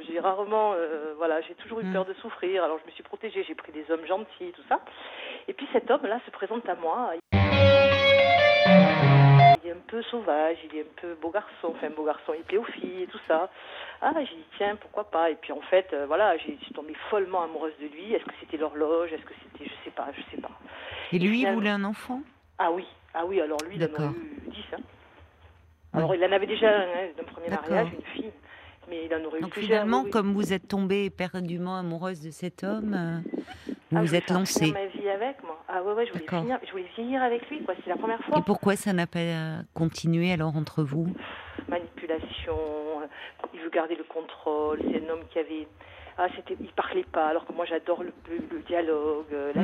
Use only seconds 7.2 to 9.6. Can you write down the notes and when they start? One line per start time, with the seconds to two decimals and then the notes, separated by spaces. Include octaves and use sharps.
7.33 G2
7.52 C#4
7.93 C#5
8.19 F5
8.39 D5
8.67 F#3
8.79 D#3
9.02 C#3
9.39 F5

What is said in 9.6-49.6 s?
Il est un peu sauvage, il est un peu beau garçon, enfin beau garçon, il plaît aux filles et tout ça. Ah, j'ai dit tiens, pourquoi pas? Et puis en fait, euh, voilà, j'ai- je suis tombée follement amoureuse de lui. Est-ce que c'était l'horloge? Est-ce que c'était, je sais pas, je sais pas. Et lui il voulait un enfant? Ah oui, ah oui. Alors lui, il en a eu 10. Hein. Alors il en avait déjà un hein, d'un premier mariage, une fille. Mais il en aurait eu Donc plusieurs. finalement, oui, comme vous êtes tombée éperdument amoureuse de cet homme, euh, vous Ah, vous êtes lancée. finir ma vie avec moi. Ah ouais, ouais, je voulais finir, je voulais vieillir avec lui, quoi. C'est la première fois. Et pourquoi ça n'a pas euh, continué alors entre vous? Manipulation, euh, il veut garder le contrôle. C'est un homme qui avait, ah, c'était, il parlait pas, alors que moi j'adore le, le- le dialogue, euh, la